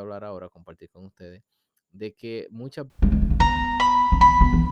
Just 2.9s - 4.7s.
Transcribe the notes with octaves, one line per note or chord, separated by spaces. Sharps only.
G3
G#3
A3
A#3
B3 A#5
B5
A#3
B3 B5
B3
E3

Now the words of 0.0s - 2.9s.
a hablar ahora, compartir con ustedes de que muchas